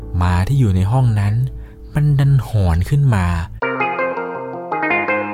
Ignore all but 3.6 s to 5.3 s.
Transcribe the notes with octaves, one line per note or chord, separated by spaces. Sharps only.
C3 A#4
F3 G#4
F2 C5
F2 A#4
C3
F3
D#3 G#4
D#4
G#2 F4
G#2 C5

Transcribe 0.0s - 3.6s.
หมาที่อยู่ในห้องนั้นมันดันหอนขึ้นมา